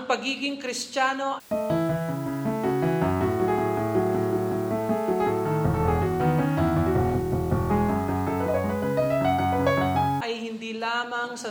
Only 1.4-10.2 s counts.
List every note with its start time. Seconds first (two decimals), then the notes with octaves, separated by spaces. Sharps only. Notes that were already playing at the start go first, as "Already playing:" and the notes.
1.51 A3 D#5
1.70 E3 E4
1.89 E3 E4
2.08 C#3
2.26 C#3
2.45 A3
2.63 C#3 F#4
2.82 E3
3.02 F#2
3.21 A2 F#4
3.40 F#3
3.48 G#4
3.58 A2
3.77 A2
3.95 F#3
4.15 A2
4.33 F#3
4.51 A2
4.71 A3
4.89 A3 G#4
5.08 F#3
5.20 G#4
5.26 A2 A4
5.45 D#3 A4
5.64 E1
5.74 A4
5.83 E2 G#4
6.01 E2 F#4
6.20 D#3 B3
6.38 D#3 C#4
6.57 E2 E4
6.76 E2
6.86 F#4
6.95 E1
7.14 E1
7.32 E1
7.51 E1
7.70 G#3 G#4
7.89 F#2
8.08 F#2
8.27 F#2 A4
8.40 B4
8.46 F#2 D#5
8.54 C#5
8.64 G#3
8.69 B4
8.82 C#3 B4
8.97 C#3 D#5
9.10 E5
9.21 F#2 F#5
9.38 F#2 F#5
9.52 B4
9.58 C#3
9.67 C#5
9.77 F#2 F#5
9.95 C#3 G#5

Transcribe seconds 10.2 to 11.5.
ay hindi lamang sa